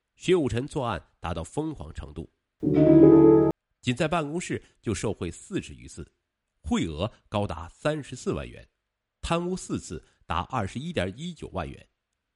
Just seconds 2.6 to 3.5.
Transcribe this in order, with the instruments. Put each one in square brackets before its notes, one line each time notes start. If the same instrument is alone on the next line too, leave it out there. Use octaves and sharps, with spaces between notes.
[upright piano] D#2 D3 F#3
D#4
E4
G#4
A4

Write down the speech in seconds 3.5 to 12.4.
仅在办公室就受贿四十余次，贿额高达三十四万元，贪污四次达二十一点一九万元。